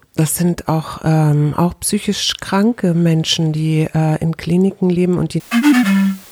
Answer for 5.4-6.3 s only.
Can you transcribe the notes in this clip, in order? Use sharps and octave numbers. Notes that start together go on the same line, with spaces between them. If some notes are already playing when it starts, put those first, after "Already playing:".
A#3
D4
B3
G3